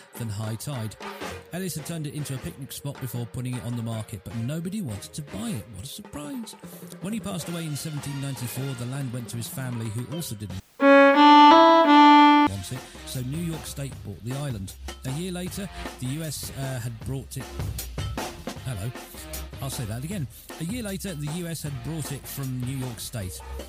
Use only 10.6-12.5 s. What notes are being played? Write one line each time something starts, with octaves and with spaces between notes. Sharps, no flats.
C#4
D4
E4
D4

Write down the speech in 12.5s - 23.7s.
want it, so New York State bought the island. A year later, the US uh, had brought it. Hello. I'll say that again. A year later, the US had brought it from New York State.